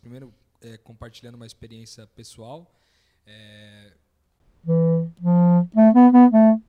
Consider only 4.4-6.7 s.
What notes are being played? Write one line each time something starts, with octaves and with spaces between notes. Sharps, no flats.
E3
F3
A3
B3
B3
A3